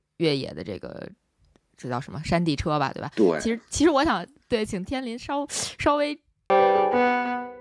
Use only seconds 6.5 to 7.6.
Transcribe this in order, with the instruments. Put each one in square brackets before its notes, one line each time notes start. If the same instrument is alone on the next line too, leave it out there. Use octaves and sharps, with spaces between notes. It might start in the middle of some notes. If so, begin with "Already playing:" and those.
Already playing: [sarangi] G3 [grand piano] C5
[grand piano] B4
G#4
[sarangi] B3 [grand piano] B4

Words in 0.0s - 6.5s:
越野的这个。这叫什么山地车吧，对吧？对，其实，其实我想对，请天林稍稍微